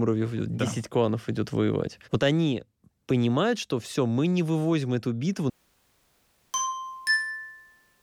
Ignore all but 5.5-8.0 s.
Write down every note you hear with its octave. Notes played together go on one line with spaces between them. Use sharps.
C6
A6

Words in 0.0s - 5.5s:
муравьев идет, Да. 10 кланов идет воевать. Вот они понимают, что все, мы не вывозим эту битву,